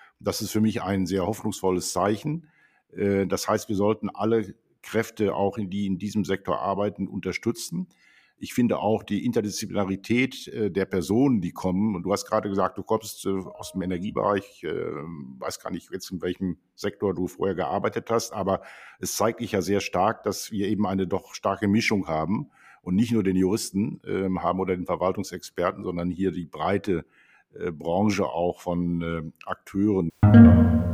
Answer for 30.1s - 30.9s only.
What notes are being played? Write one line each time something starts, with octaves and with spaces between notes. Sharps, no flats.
G#2
A#3
F2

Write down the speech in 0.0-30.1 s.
Das ist für mich ein sehr hoffnungsvolles Zeichen. Äh, das heißt, wir sollten alle Kräfte, auch in die in diesem Sektor arbeiten, unterstützen. Ich finde auch die Interdisziplinarität äh, der Personen, die kommen, und du hast gerade gesagt, du kommst äh, aus dem Energiebereich, weiß gar nicht jetzt in welchem Sektor du vorher gearbeitet hast, aber es zeigt dich ja sehr stark, dass wir eben eine doch starke Mischung haben und nicht nur den Juristen ähm, haben oder den Verwaltungsexperten, sondern hier die breite Branche auch von äh, Akteuren